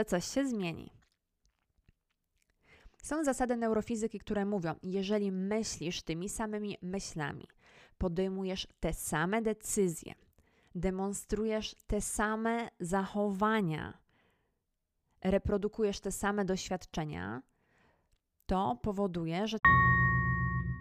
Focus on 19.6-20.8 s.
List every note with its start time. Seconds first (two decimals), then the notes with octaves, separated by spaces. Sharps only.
19.65 C2 F2 B2 C#6 A#6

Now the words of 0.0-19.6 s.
coś się zmieni. Są zasady neurofizyki, które mówią: jeżeli myślisz tymi samymi myślami, podejmujesz te same decyzje, demonstrujesz te same zachowania, reprodukujesz te same doświadczenia, to powoduje, że